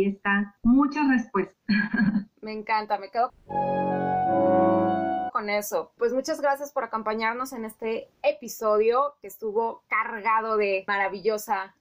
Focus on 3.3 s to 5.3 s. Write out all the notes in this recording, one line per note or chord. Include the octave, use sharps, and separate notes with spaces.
F#1 F#2 C#3 G#5
F#5
G#2 F#3 C#4 E4 F#5